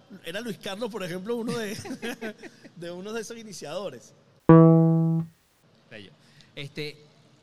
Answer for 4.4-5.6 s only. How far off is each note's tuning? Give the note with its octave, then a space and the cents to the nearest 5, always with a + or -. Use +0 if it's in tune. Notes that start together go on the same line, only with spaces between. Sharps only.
E3 -15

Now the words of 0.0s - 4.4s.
era Luis Carlos, por ejemplo, uno de, de uno de esos iniciadores.